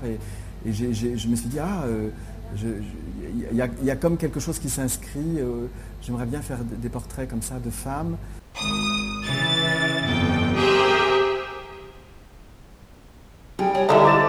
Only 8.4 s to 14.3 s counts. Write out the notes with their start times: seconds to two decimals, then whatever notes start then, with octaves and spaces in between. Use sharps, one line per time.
8.57 G#1 D#6
9.23 C#3 E3 A6
10.03 G1 F2 G5
10.54 G4 G#4 A#4 C5 E5
13.59 G3 G#4 G5
13.75 G#4 C#5
13.89 D3 F3 D#4 E4 A4 E5 A#5
14.05 C5 D6 A6 E7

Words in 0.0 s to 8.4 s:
Et, je me suis dit, ah, euh, il y, a comme quelque chose qui s'inscrit. Euh, j'aimerais bien faire des portraits comme ça de femmes